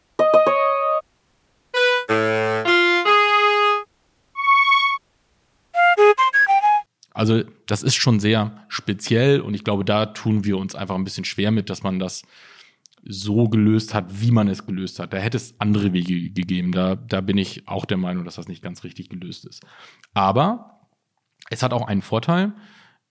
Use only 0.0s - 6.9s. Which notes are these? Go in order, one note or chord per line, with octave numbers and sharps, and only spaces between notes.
D#5
D#5
C#5
B4
A2
F4
G#4
C#6
F5
G#4
C6
G#6
G5
G#5